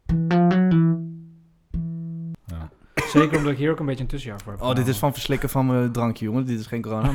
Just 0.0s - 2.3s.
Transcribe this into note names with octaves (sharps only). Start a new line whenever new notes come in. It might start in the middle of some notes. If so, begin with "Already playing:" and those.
E3
F3
F#3
E3
E3